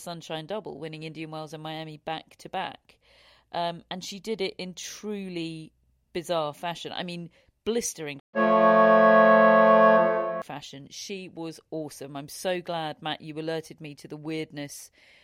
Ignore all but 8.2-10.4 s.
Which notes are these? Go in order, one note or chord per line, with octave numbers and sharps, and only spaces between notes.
F3 A3 C#5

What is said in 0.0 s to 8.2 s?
Sunshine Double, winning Indian Wells and Miami back to back. Um, and she did it in truly bizarre fashion. I mean, blistering